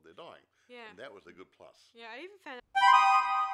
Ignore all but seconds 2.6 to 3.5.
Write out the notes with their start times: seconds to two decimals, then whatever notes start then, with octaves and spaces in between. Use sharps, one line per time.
2.76 G5
2.82 B5
2.87 C6
2.93 D#6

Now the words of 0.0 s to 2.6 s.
their dying. Yeah. And that was a good plus. Yeah, I even found